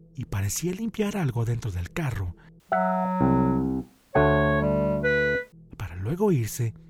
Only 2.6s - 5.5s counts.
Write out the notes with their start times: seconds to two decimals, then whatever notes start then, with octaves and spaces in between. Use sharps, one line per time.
2.72 F#3 E5 F#5
3.21 C2
4.15 D2 A3 C#5 F#5
4.62 G3
5.03 B4